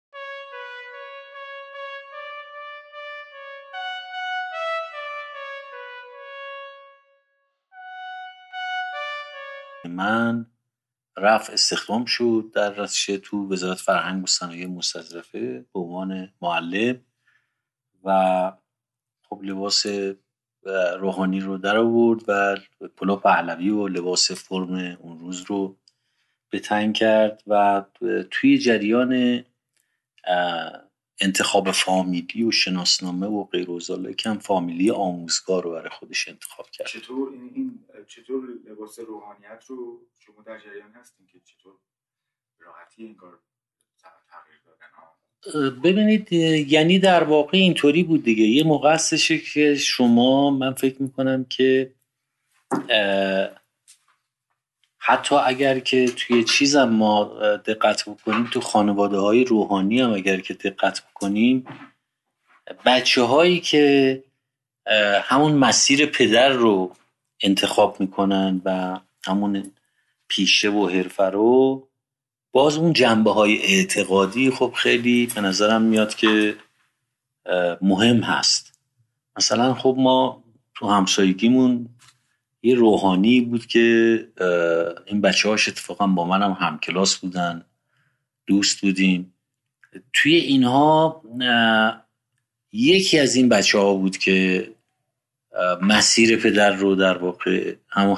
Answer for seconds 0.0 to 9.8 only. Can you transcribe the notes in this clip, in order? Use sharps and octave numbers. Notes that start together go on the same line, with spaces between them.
C#5
B4
C#5
C#5
C#5
D5
D5
D5
C#5
F#5
F#5
E5
D5
C#5
B4
C#5
F#5
F#5
D5
C#5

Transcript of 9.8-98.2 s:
من رفت استخدام شد در رسشه تو وزارت فرهنگ و صنایع مستظرفه به عنوان معلم و خب لباس روحانی رو در آورد و پلو پهلوی و لباس فرم اون روز رو به کرد و توی جریان انتخاب فامیلی و شناسنامه و غیر و فامیلی آموزگار رو برای خودش انتخاب کرد. چطور این چطور لباس روحانیت رو شما در جریان هستین که چطور راحتی این کار تغییر دادن؟ ببینید یعنی در واقع اینطوری بود دیگه. یه موقع که شما من فکر می‌کنم که حتی اگر که توی چیزم ما دقت بکنیم تو خانواده های روحانی هم اگر که دقت بکنیم بچه هایی که همون مسیر پدر رو انتخاب می‌کنن و همون پیشه و حرفه رو باز اون جنبه های اعتقادی خب خیلی به نظرم میاد که مهم هست. مثلا خب ما تو همسایگیمون یه روحانی بود که این بچه هاش اتفاقا با منم هم همکلاس بودن دوست بودیم. توی اینها یکی از این بچه ها بود که مسیر پدر رو در واقع همون,